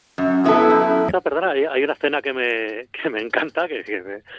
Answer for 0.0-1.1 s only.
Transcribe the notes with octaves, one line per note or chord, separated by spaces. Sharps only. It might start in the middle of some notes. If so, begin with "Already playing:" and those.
F#2
F#3 B3 E4 A4
F#2